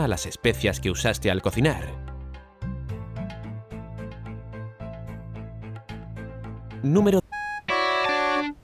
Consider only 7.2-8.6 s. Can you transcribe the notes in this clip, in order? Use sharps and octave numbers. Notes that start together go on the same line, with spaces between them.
G#5
E4 F#4 C#5 D5
D4 A5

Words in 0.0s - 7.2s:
a las especias que usaste al cocinar. Número